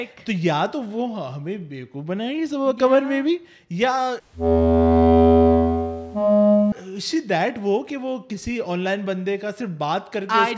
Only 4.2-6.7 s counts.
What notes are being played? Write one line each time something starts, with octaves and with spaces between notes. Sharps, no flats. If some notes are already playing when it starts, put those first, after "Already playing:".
E2
G#3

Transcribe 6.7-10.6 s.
شی دیٹ وہ کہ وہ کسی آن لائن بندے کا صرف بات کر کے اس